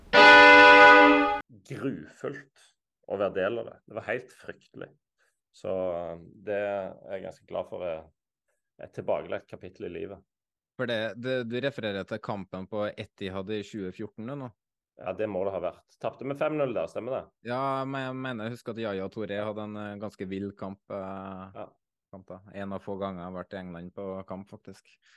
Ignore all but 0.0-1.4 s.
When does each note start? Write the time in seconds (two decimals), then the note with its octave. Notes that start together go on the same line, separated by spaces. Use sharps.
0.14 D4 G#4 B4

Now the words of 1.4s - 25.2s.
grufullt å være del av det. Det var helt fryktelig. Så det er jeg ganske glad for er et tilbakelagt kapittel i livet. For det, det, Du refererer til kampen på Etihad i 2014 nå? Ja, det må det ha vært. Tapte med 5-0 der, stemmer det? Ja, men jeg mener jeg husker at Yaya Toré hadde en eh, ganske vill kamp. Eh, ja. kamp en av få ganger jeg har vært i England på kamp, faktisk.